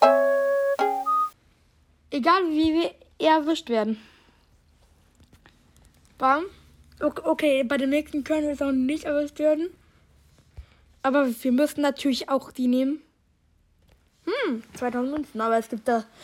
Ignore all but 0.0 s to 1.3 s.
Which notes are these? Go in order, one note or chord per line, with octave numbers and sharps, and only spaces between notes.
C4 C#5 E5 G#5
C#4 G#4 G5
D#6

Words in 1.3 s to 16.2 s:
Egal wie wir erwischt werden. Bam. Okay, bei dem nächsten können wir es auch nicht erwischt werden. Aber wir müssen natürlich auch die nehmen. Hm, 2000 Münzen, aber es gibt da,